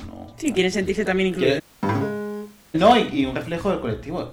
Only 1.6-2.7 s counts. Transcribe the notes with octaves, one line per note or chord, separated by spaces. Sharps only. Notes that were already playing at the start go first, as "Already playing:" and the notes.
G2
A2
C#3
G#3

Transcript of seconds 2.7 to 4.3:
no, y, y un reflejo del colectivo.